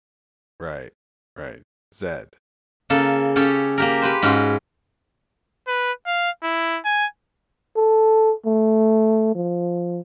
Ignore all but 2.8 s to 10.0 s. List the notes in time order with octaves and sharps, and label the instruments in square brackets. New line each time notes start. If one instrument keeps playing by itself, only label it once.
[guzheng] C#3 A#3 A4
C#4 G4 A4 C#5
A#3 G4 A#4
G4 B4 C5
G#2 C#4 F#4 F5
[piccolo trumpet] B4
F5
E4
G#5
[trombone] A4
A3
F3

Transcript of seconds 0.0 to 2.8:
Right, right. Zed.